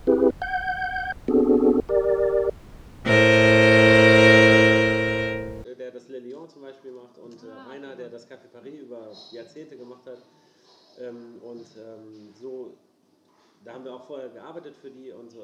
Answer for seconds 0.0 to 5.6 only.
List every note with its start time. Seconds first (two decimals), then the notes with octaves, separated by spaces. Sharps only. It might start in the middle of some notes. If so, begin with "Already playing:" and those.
0.07 C4 E4 G4 G#4 B4
0.42 F#5 G6
1.28 B3 C4 D4 F#4 G#4 A4
1.89 G4 A#4 D5
3.05 A2 A#4 C5